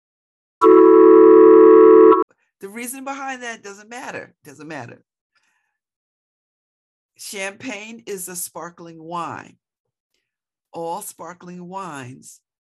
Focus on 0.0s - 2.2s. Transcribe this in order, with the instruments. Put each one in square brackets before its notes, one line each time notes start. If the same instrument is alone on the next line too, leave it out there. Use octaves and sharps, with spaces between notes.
[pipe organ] E4 F#4 A4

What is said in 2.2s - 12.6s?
The reason behind that doesn't matter. Doesn't matter. Champagne is a sparkling wine. All sparkling wines